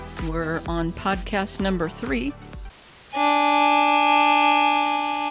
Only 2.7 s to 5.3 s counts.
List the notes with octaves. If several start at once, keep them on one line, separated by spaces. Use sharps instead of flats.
D4 G#5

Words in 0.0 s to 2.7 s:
We're on podcast number three,